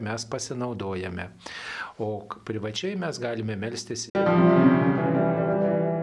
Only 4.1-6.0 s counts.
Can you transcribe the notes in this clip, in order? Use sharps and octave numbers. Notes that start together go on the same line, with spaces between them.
G3
F3
C3
C3
C#3
C3
C#3
E3
G3
G3
E3
E3